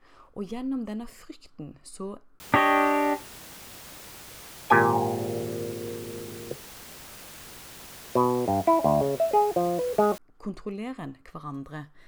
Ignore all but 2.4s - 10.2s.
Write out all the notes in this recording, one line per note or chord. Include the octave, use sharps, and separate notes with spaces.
D4 G4 C#5 D#5
G#1 A#2 G4 G#5
B2
G2
E4
D2
C#3
E5
G#4
F3
B4
G#3